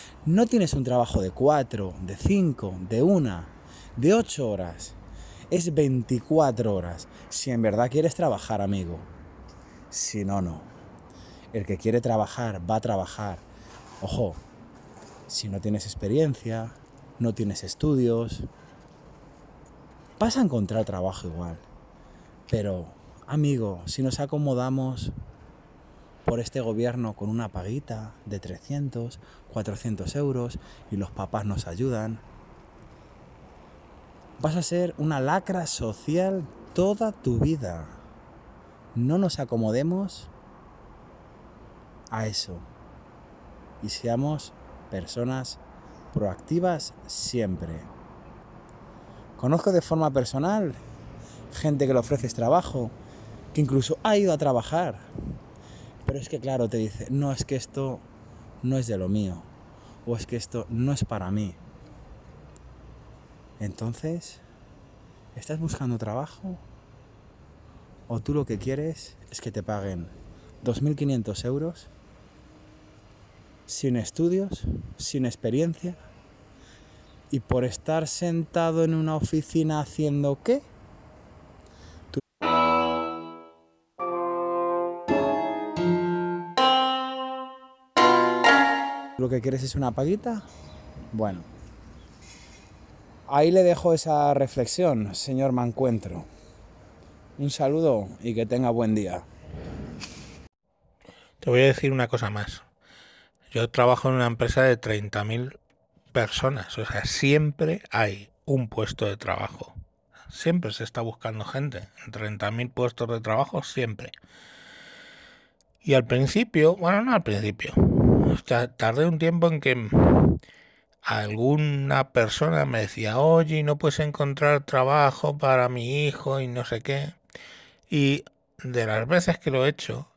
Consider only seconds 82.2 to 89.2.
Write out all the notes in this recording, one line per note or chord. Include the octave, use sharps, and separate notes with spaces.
E2 E4
C3 F3 D6
G#3 C#4 D#4 E4 G#4 A5
F3
C4
B2 F4
C#4 F5 A#5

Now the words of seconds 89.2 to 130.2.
lo que quieres es una paguita? Bueno, Ahí le dejo esa reflexión, señor Mancuentro. Un saludo y que tenga buen día. Te voy a decir una cosa más. Yo trabajo en una empresa de 30.000 personas, o sea, siempre hay un puesto de trabajo. Siempre se está buscando gente. En 30.000 puestos de trabajo, siempre. Y al principio, bueno, no al principio, tardé un tiempo en que alguna persona me decía, oye, no puedes encontrar trabajo para mi hijo y no sé qué. Y de las veces que lo he hecho,